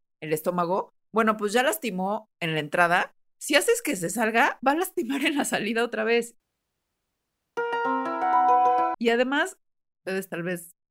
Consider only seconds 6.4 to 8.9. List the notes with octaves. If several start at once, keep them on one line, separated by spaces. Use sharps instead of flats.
A#4
A#5
C4
E4
F#5
B5
B4
B4
E4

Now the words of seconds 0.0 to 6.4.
el estómago, bueno, pues ya lastimó en la entrada. Si haces que se salga, va a lastimar en la salida otra vez.